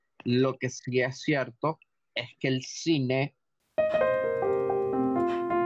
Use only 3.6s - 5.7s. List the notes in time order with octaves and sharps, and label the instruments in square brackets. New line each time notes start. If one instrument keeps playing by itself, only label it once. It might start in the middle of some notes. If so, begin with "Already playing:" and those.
[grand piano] D#5
D#5
C5
A#4
G4
A#4
G4
C4
F4
F4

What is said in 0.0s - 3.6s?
Lo que sí es cierto es que el cine